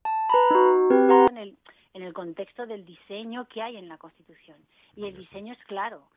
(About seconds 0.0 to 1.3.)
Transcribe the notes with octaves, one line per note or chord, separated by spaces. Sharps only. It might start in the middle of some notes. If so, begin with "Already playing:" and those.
A5
B4 A#5 B5
D#4 F#4
C4 G4 B4
G4 B4 F#5 A#5 C6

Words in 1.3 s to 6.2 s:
en el, en el contexto del diseño que hay en la Constitución. Y el diseño es claro.